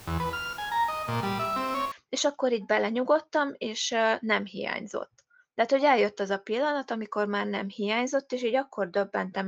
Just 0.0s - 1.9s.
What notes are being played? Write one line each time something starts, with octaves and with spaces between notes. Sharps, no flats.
E2
B4
F6
G#5
A#5
D#5
A#2
G3
E5
C4
C#5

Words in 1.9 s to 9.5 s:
és akkor itt belenyugodtam, és nem hiányzott. De hát, hogy eljött az a pillanat, amikor már nem hiányzott, és így akkor döbbentem